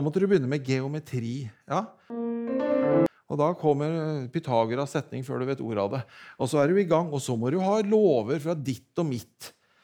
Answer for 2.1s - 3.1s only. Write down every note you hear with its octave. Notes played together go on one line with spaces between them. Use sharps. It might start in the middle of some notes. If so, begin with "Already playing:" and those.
Already playing: A#3
C4
D4
C4
D3
E3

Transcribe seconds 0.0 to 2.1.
måtte du begynne med geometri. ja,